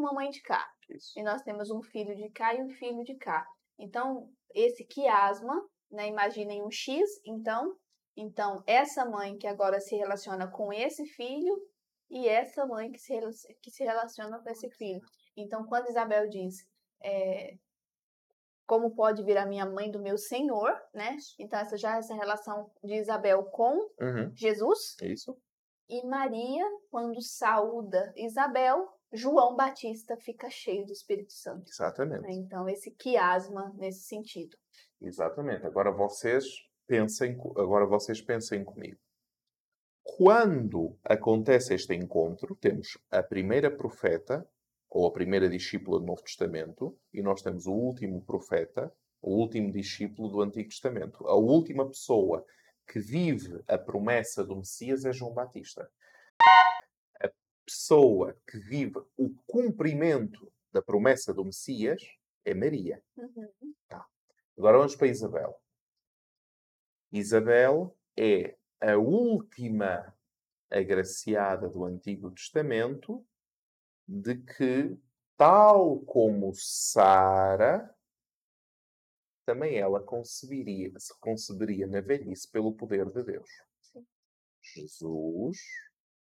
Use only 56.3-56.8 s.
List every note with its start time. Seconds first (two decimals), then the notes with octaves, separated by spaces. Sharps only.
56.40 A#5
56.44 C6
56.47 F#5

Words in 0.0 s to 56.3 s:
uma mãe de cá. Isso. E nós temos um filho de cá e um filho de cá. Então, esse quiasma, né? Imaginem um X, então... Então, essa mãe que agora se relaciona com esse filho e essa mãe que se, que se relaciona com esse filho. Então, quando Isabel diz, é, como pode vir a minha mãe do meu Senhor, né? Então, essa já é essa relação de Isabel com Uhum. Jesus. É isso? E Maria, quando saúda Isabel, João Batista fica cheio do Espírito Santo. Exatamente. Então, esse quiasma nesse sentido. Exatamente. Agora vocês pensem, agora vocês pensem comigo. Quando acontece este encontro, temos a primeira profeta, ou a primeira discípula do Novo Testamento, e nós temos o último profeta, o último discípulo do Antigo Testamento. A última pessoa que vive a promessa do Messias é João Batista.